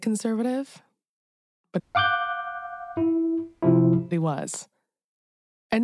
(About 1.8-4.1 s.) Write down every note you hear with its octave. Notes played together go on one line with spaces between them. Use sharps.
F5 F#5 D6 F#6 G6
E4
C3 F3 E4